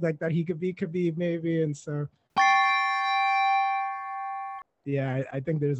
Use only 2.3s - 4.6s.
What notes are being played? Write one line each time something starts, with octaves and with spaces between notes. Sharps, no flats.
G5 C#6 A6 C7